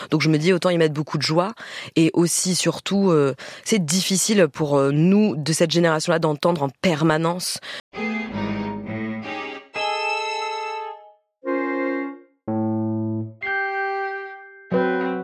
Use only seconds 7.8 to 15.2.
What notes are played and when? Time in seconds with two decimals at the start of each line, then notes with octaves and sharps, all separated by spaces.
7.94 A3 B3 G4 G#4
8.30 G#1 E2 G3 D#4
8.84 A2
9.23 C#4 D#4 G4 G#4
9.76 G#4 A4 D#5 G#5 E6 G7
11.45 C#4 F4 A#4 C5
12.48 A2
13.43 G4 G6 C7
14.72 F#3 C4 B4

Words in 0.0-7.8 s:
Donc je me dis autant y mettre beaucoup de joie et aussi surtout euh, c'est difficile pour euh, nous de cette génération-là d'entendre en permanence